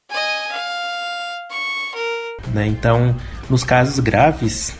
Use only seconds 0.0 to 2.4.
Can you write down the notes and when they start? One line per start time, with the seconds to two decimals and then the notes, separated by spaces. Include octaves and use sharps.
0.10 D#5 G#5
0.52 F5
1.51 C#6
1.95 A#4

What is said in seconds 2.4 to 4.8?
né? Então Nos casos graves,